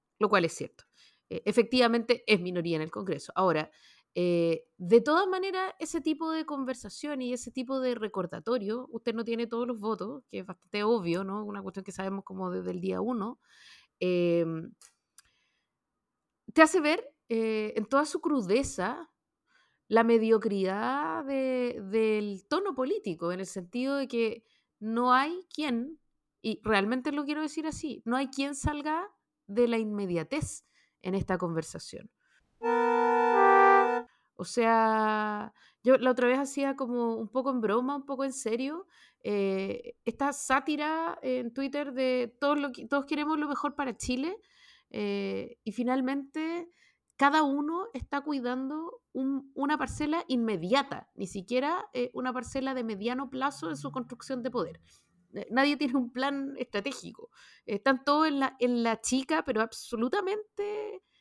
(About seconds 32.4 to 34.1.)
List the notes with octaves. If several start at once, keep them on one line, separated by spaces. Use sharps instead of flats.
B3 A#4 A5
G4